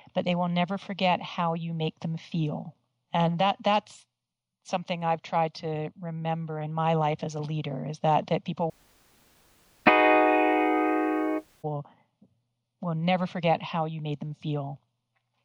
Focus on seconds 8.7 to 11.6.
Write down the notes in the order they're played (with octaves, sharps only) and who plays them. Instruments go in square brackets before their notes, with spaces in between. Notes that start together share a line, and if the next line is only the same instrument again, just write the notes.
[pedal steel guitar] D#4 F#4 G#4 B4 D#5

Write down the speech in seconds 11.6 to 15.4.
will will never forget how you made them feel.